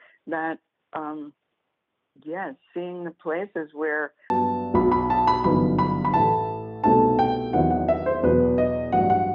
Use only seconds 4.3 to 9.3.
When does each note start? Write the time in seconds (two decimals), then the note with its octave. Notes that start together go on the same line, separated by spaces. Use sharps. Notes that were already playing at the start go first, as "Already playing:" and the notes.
Already playing: G2 F#3 B3 A5
4.74 B1 B2 F#3 B5
4.92 B5
5.10 A5
5.27 B5
5.44 G1 F#2 E3 B3 D#4 B5
5.79 B5
6.05 B5
6.14 A1 A2 E3 A3 A5
6.84 C2 B2 A3 C4 D#4 A5
7.19 G5
7.53 E2 D#3 F#3 C4 E4 F#5
7.70 F#5
7.88 E5
8.06 C5
8.23 E2 B2 F#3 B4
8.58 D#5
8.92 A1 G2 F#3 F#5
9.10 F#5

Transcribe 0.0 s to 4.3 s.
that, um, yes, seeing the places where